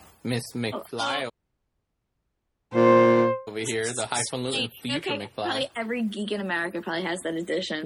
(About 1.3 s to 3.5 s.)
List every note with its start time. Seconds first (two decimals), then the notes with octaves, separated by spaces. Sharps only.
2.75 A#2 C5